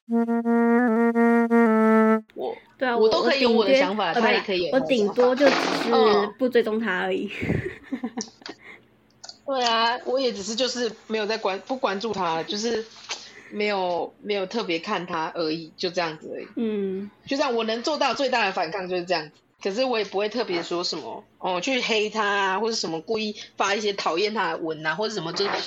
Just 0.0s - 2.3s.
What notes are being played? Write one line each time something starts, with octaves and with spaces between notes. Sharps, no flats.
A#3
A#3
A#3
B3
A3
A#3
A#3
A#3
A3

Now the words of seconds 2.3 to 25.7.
我对啊，我都可以有我的想法他也可以有我顶多就只是嗯不追踪他而已。对啊，我也只是就是没有在关不关注他，就是没有没有特别看他而已，就这样子而已。嗯，就这样，我能做到最大的反抗就是这样子。可是我也不会特别说什么哦，去黑他啊，或者什么故意发一些讨厌他的文啊，或者什么，就是